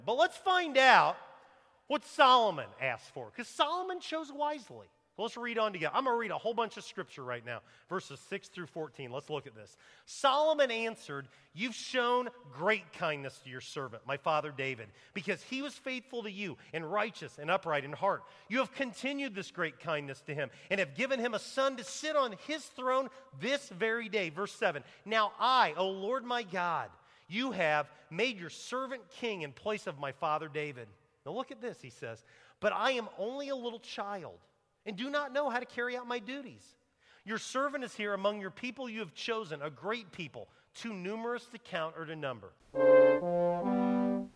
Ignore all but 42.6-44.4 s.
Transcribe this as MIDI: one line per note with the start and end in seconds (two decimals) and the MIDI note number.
42.75 43.15 49
42.75 43.15 62
42.75 43.15 69
42.75 43.15 72
43.21 43.60 53
43.21 43.60 72
43.62 44.20 55
43.62 44.20 59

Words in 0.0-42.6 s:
But let's find out what Solomon asked for, because Solomon chose wisely. Let's read on together. I'm going to read a whole bunch of scripture right now, verses 6 through 14. Let's look at this. Solomon answered, You've shown great kindness to your servant, my father David, because he was faithful to you and righteous and upright in heart. You have continued this great kindness to him and have given him a son to sit on his throne this very day. Verse 7 Now I, O Lord my God, you have made your servant king in place of my father David. Now look at this, he says, But I am only a little child and do not know how to carry out my duties. Your servant is here among your people you have chosen, a great people, too numerous to count or to number.